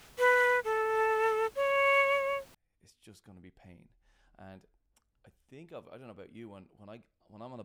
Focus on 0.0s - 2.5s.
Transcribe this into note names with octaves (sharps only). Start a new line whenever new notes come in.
B4
A4
C#5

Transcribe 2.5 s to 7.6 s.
It's just going to be pain. And I think of I don't know about you when when I when I'm on a